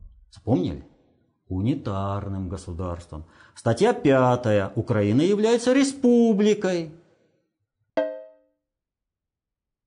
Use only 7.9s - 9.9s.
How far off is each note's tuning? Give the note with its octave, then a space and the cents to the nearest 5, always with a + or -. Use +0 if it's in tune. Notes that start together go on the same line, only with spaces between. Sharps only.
D4 +0 C5 +0 D#5 +30